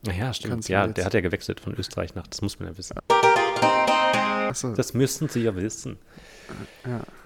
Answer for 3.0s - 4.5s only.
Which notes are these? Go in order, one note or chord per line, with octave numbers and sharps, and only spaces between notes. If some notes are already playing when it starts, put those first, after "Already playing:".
G4 A#4
G4 A#4
F4 G#4
F4
C4 D#4
C4 D#4
G#3 C4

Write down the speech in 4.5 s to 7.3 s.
So. Das müssen Sie ja wissen. Ja.